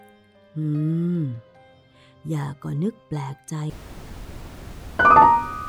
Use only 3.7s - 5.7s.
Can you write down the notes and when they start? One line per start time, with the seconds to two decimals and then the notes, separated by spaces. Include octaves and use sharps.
4.99 F#6
5.05 D6
5.10 D#6
5.16 A5
5.22 A#5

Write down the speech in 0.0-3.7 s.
อืมย่าก็นึกแปลกใจ